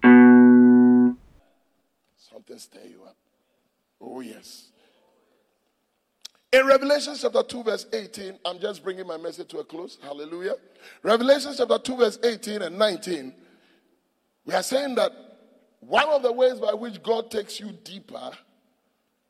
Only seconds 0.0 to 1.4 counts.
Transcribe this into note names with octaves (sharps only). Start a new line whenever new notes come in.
B2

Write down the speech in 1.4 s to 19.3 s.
Something stir you up. Oh, yes. In Revelation chapter 2, verse 18, I'm just bringing my message to a close. Hallelujah. Revelation chapter 2, verse 18 and 19, we are saying that one of the ways by which God takes you deeper